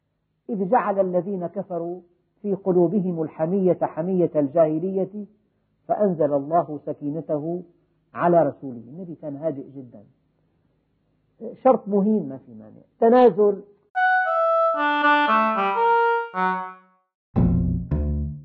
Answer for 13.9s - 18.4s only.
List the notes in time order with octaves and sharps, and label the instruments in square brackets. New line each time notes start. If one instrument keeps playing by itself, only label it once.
[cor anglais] F#5
E5
D4
D4
A3
G3
A#4
F#3
[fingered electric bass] F1 A#1 F2 B2
D2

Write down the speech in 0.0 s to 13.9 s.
إذ جعل الذين كفروا في قلوبهم الحمية حمية الجاهلية فأنزل الله سكينته على رسوله. النبي كان هادئ جدا. شرط مهين ما في مانع. تنازل